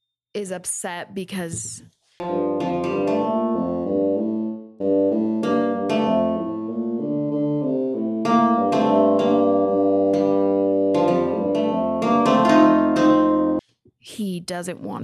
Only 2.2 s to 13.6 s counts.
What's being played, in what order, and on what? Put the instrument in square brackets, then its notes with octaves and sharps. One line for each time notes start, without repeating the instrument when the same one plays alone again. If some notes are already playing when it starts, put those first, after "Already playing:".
Already playing: [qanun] F3
[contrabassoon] G2
[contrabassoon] F2 [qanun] F3
[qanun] G3
[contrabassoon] G2
[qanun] A3
[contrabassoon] A#2
F2
G2
A2
G2
A2
[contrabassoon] G2 [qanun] A#3
[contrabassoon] G2
[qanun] A3
[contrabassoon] F2
A2
A#2
D3
D3
C3
A2
[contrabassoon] A2 [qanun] A#3
[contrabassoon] G2
[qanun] A3 C4
[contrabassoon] G2
[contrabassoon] G2 [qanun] A#3
[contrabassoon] G2
[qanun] G3
F3
[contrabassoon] F2 [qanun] G3
[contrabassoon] A2
G2
[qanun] A3
[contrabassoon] F2
[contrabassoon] G2 [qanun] A#3
[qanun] A3 C4
[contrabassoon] F2
[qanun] C4 D#4 F4
[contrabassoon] F2
[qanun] C4 D#4